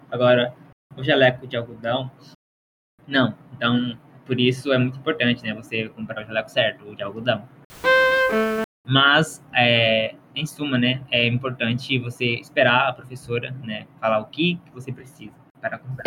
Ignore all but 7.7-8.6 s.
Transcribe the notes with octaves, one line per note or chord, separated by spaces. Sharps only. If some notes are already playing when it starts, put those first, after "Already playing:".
C5
A3